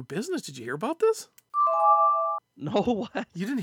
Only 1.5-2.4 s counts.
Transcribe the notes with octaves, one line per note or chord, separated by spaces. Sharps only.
D6
C6
E5
G#5
D6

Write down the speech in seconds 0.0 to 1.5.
business. Did you hear about this?